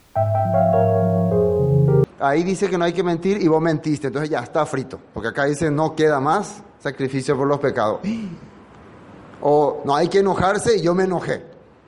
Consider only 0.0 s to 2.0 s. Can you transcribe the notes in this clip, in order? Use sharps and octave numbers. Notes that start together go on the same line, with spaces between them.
G#2 E5 G5
E5 G5
F3
C#5 F5
G#2 A#4 C#5
F3
F2 G#4 C5
C#3 E3
G4 A#4